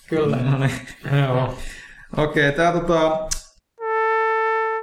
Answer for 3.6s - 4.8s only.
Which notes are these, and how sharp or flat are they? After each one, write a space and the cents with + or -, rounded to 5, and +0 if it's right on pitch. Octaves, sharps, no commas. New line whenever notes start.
A4 +15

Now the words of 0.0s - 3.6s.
Kyllä. No niin. Joo. Okei, tää tota,